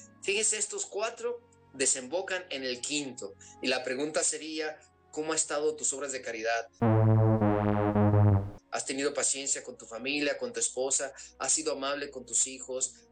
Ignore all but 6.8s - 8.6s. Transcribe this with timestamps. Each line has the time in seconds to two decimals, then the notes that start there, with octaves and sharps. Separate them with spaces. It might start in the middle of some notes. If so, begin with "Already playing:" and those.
6.82 A#2
6.87 A2
7.41 G#2
7.95 G#2
8.13 G#2
8.31 G2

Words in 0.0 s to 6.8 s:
Fíjense estos cuatro desembocan en el quinto. Y la pregunta sería, ¿cómo han estado tus obras de caridad?